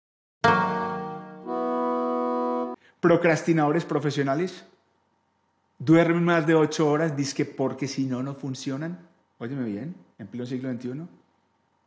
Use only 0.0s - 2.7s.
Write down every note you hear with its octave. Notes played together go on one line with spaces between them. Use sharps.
D#3 F#3 A#3
B3 E4 F#4